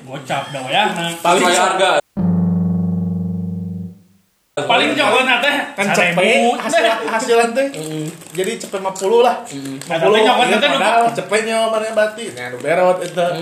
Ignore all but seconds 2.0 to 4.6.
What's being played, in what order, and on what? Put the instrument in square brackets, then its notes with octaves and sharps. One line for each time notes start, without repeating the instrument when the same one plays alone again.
[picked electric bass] G2 F3 G3